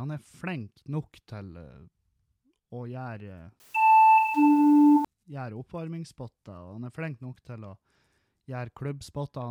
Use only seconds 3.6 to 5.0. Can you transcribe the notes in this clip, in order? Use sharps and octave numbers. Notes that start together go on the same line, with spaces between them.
A5
D4